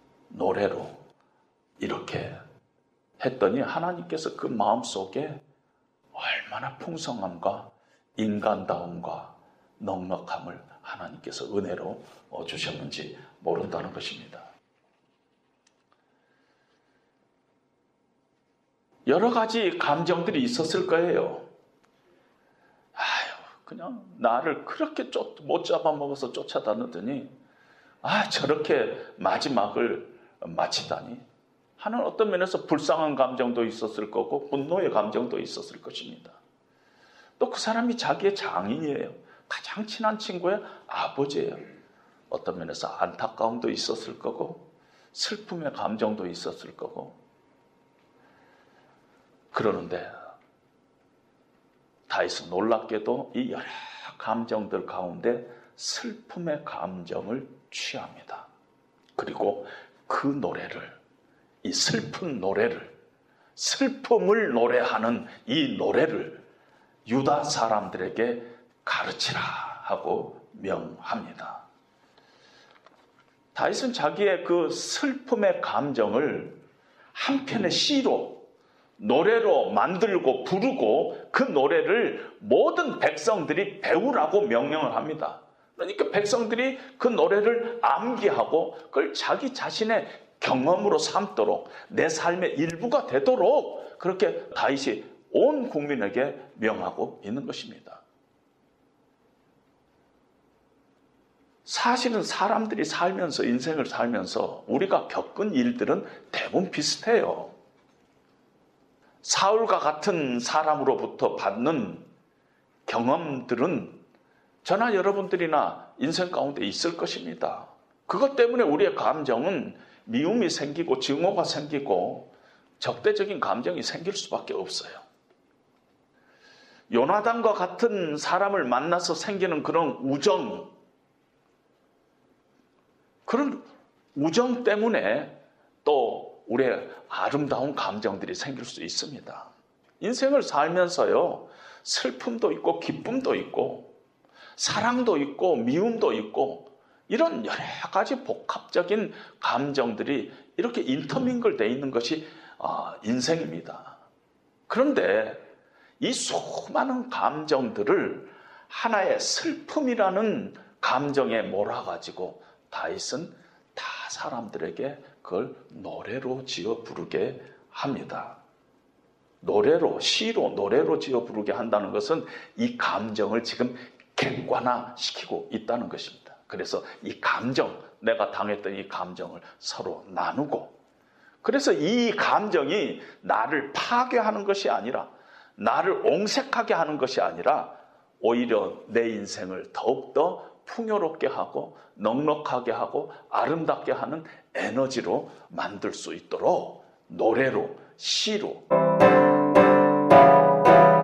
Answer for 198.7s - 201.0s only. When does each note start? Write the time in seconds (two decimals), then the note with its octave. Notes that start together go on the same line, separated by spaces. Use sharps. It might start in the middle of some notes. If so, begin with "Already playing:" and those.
Already playing: E3 G3 C4 E4
199.00 D3 G3 C4
199.55 D3 G3 C4
200.10 C#3 E3 G3 B3
200.65 C#3 E3 G3 B3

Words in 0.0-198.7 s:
노래로 이렇게 했더니 하나님께서 그 마음 속에 얼마나 풍성함과 인간다움과 넉넉함을 하나님께서 은혜로 주셨는지 모른다는 것입니다. 여러 가지 감정들이 있었을 거예요. 아유, 그냥 나를 그렇게 쫓, 못 잡아먹어서 쫓아다녔더니, 아, 저렇게 마지막을 마치다니. 하는 어떤 면에서 불쌍한 감정도 있었을 거고, 분노의 감정도 있었을 것입니다. 또그 사람이 자기의 장인이에요. 가장 친한 친구의 아버지예요. 어떤 면에서 안타까움도 있었을 거고, 슬픔의 감정도 있었을 거고, 그러는데 다윗은 놀랍게도 이 여러 감정들 가운데 슬픔의 감정을 취합니다. 그리고 그 노래를 이 슬픈 노래를 슬픔을 노래하는 이 노래를 유다 사람들에게 가르치라 하고 명합니다. 다윗은 자기의 그 슬픔의 감정을 한편의 시로 노래로 만들고 부르고 그 노래를 모든 백성들이 배우라고 명령을 합니다. 그러니까 백성들이 그 노래를 암기하고 그걸 자기 자신의 경험으로 삼도록 내 삶의 일부가 되도록 그렇게 다윗이 온 국민에게 명하고 있는 것입니다. 사실은 사람들이 살면서 인생을 살면서 우리가 겪은 일들은 대부분 비슷해요. 사울과 같은 사람으로부터 받는 경험들은 저나 여러분들이나 인생 가운데 있을 것입니다. 그것 때문에 우리의 감정은 미움이 생기고 증오가 생기고 적대적인 감정이 생길 수밖에 없어요. 요나단과 같은 사람을 만나서 생기는 그런 우정, 그런 우정 때문에 또 우리의 아름다운 감정들이 생길 수 있습니다. 인생을 살면서요, 슬픔도 있고, 기쁨도 있고, 사랑도 있고, 미움도 있고, 이런 여러 가지 복합적인 감정들이 이렇게 인터밍글 되어 있는 것이 어, 인생입니다. 그런데 이 수많은 감정들을 하나의 슬픔이라는 감정에 몰아가지고 다윗은 다 사람들에게 그걸 노래로 지어 부르게 합니다. 노래로, 시로, 노래로 지어 부르게 한다는 것은 이 감정을 지금 객관화 시키고 있다는 것입니다. 그래서 이 감정, 내가 당했던 이 감정을 서로 나누고, 그래서 이 감정이 나를 파괴하는 것이 아니라, 나를 옹색하게 하는 것이 아니라, 오히려 내 인생을 더욱더 풍요롭게 하고 넉넉하게 하고 아름답게 하는 에너지로 만들 수 있도록 노래로 시로